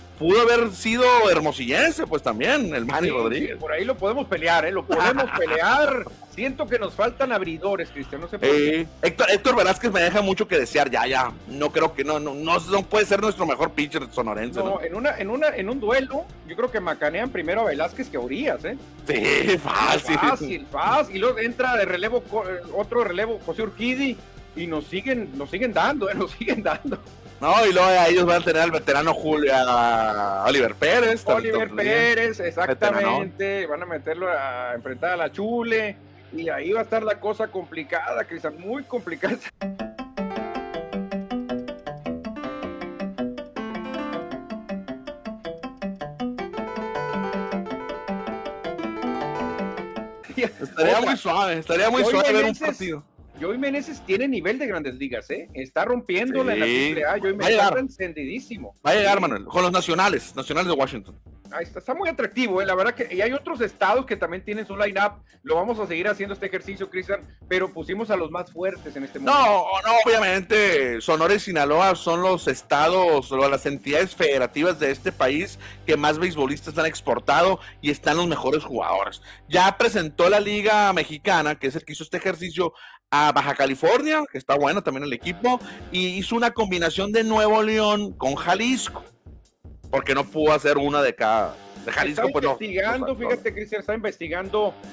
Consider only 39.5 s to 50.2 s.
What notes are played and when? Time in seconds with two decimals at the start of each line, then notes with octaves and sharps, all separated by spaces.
39.62 G3
39.80 A2
39.99 C4
40.18 G3 A4
40.30 G4
40.36 A2
40.42 F4
40.54 C4 G4
40.74 E3
40.93 G2
41.12 G3
41.31 B3
41.50 B2
41.68 D4
41.87 D3
42.06 E2
42.25 A3
42.36 D4
42.43 C3 C4
42.63 F2
42.81 F3
43.00 G3
43.18 B2
43.38 D4
43.56 A3 C4
43.70 A3
43.75 F3
43.85 C4
43.94 D4 E4
44.13 E3 F4
44.32 C3
44.50 A3
44.69 G3
44.88 C3
45.07 D4
45.26 A3
45.45 E3
45.64 C4
45.82 G3
46.01 D3
46.20 B3
46.38 F3 G4
46.53 A4
46.58 A2
46.67 B4
46.76 A3
46.81 A4
46.95 D3 B4
47.09 A4
47.14 G2
47.23 G4
47.33 G3 A4
47.51 G3 F4
47.66 A4
47.71 C3
47.80 B4
47.89 D4 A4
48.08 G3 G4
48.19 A4
48.27 A2 G4
48.46 D4
48.65 E3 F4
48.78 E4
48.84 A2
48.96 A4
49.02 B3 G4
49.15 G4
49.21 D3 A4
49.35 B4
49.40 E2
49.50 A4
49.59 G3
49.78 F3 A4
49.96 A2